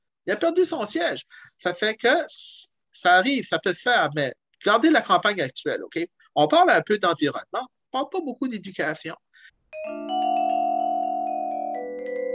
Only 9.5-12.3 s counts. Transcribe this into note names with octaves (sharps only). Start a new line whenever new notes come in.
D#5
A3 D4 F4 E5
F#5
F5
E5
F5
F#5
F5
D#5
D#5
D5
G#3 B3 D4 F#4 B4
C5
B4
C5